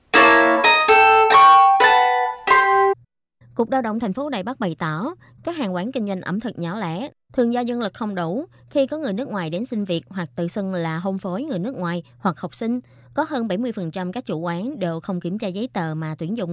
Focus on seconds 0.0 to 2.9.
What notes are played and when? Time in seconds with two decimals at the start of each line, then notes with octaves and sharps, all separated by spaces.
0.14 A#3 E4 C#5 A5
0.64 D#5 A#5
0.88 A4 G5
1.30 G5 A#5 C#6
1.80 B4 F#5 A5
2.47 G4 C6